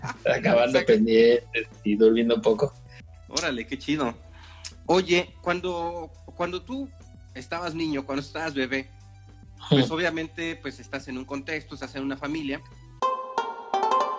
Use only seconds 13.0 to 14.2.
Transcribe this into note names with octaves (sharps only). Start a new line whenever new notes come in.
C5
A#4
G4
A4
C5
D5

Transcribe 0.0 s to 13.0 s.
acabando pendientes y durmiendo poco. Órale, qué chido. Oye, cuando, cuando tú estabas niño, cuando estabas bebé, pues obviamente pues estás en un contexto, estás en una familia